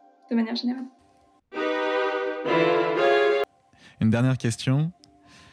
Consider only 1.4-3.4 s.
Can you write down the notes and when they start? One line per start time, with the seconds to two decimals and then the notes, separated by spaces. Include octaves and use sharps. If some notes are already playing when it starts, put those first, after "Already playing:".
1.55 D#4 G4 B4
2.45 D3 E3 E4 F4
2.94 F4 G4 G#4 C#5 F5